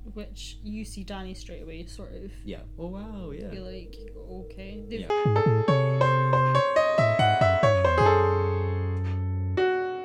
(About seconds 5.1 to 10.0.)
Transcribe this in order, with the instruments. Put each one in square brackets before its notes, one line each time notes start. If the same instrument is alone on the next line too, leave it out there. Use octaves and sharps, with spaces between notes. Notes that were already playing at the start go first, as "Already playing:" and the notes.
Already playing: [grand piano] G#4
[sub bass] G#2
[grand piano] A4
[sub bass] A2
[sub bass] C3 [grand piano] C#5
[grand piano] C5
C5
C#5
D#5
[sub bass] A2 [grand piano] E5
[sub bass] G#2 [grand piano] F#5
[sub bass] F#2 [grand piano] E5
[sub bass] G#2 [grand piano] C#5
[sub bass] F#2
[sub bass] E2 [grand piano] C5
[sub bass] F#2 [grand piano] G#4
[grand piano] A4
F#4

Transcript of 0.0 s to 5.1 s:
Which you see Danny straight away sort of yeah. Oh wow, be yeah. like okay, they've Yeah.